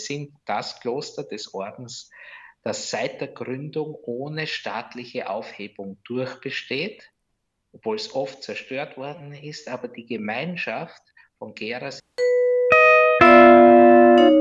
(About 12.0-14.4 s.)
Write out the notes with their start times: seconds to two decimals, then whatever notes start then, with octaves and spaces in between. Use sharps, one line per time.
12.18 B4
12.72 D#5
13.21 B3 F4 D5 E5
14.18 D#4 C#5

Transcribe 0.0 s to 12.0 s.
sind das Kloster des Ordens, das seit der Gründung ohne staatliche Aufhebung durchbesteht, obwohl es oft zerstört worden ist, aber die Gemeinschaft von Geras